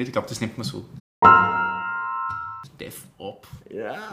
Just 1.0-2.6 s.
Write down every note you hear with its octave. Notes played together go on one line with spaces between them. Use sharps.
A#5 C6 E6 F6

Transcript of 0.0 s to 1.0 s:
nicht? Ich glaube, das nennt man so